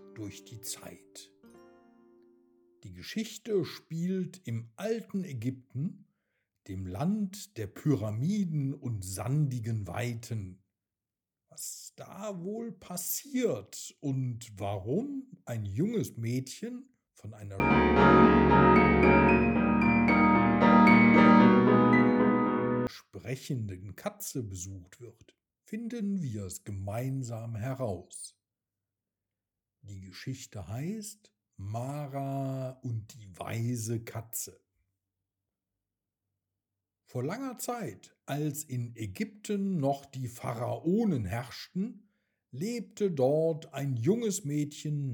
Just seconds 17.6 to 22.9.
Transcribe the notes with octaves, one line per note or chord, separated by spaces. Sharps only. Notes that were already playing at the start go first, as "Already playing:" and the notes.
Already playing: D2 C#3 F#3 A#3 D#4 D7
D2
C#3 F#3 A#3 D#4
D2
C#3 F#3 A#3 D#4
D2 C#7
C#3 F#3 A#3 D#4 D7
A#2 D#7
G3 A#3 D#4
A#2 D7
G3 A#3 D#4 C#7
A#2
G3 A#3 D#4
A#2 C#7
G3 A#3 D#4
B2
G#3 B3 D#4
B2 B6
G#3 B3 D#4
B2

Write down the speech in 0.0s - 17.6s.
durch die Zeit. Die Geschichte spielt im alten Ägypten, dem Land der Pyramiden und sandigen Weiten. Was da wohl passiert und warum ein junges Mädchen von einer